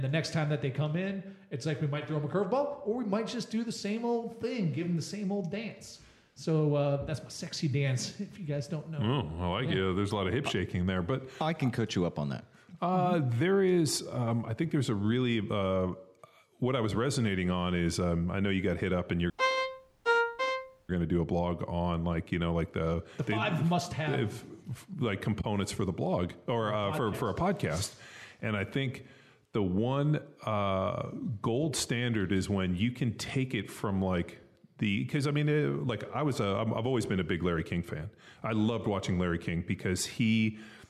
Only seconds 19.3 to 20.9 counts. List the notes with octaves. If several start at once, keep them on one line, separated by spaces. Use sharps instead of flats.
C5
A#4
C5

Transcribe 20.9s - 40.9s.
going to do a blog on like, you know, like the, the five must-have like components for the blog or uh, for, for a podcast. And I think the one uh, gold standard is when you can take it from like the because I mean uh, like I was a I've always been a big Larry King fan. I loved watching Larry King because he